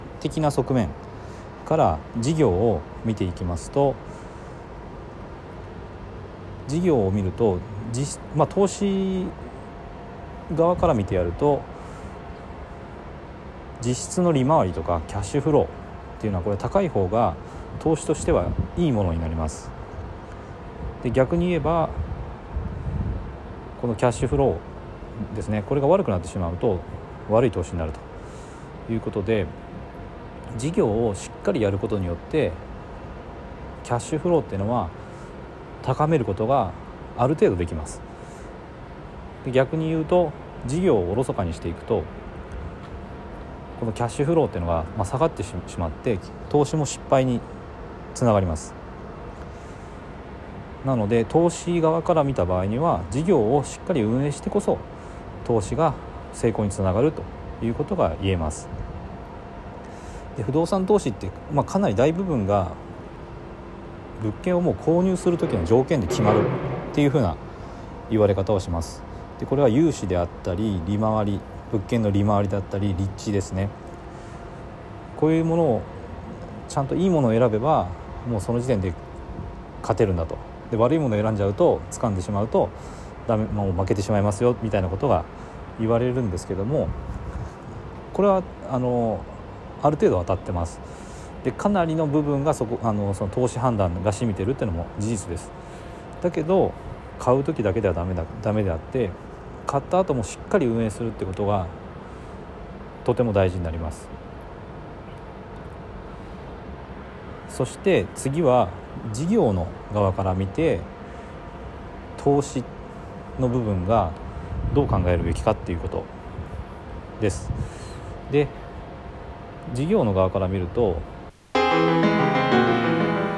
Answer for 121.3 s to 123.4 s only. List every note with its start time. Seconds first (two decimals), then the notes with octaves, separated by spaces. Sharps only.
121.55 C4 G#4
121.71 E3
121.88 E3
122.03 G#3
122.19 C#3 G4
122.35 C4
122.51 A#2 F#4
122.67 F3
122.84 E3
123.00 G#3
123.15 G3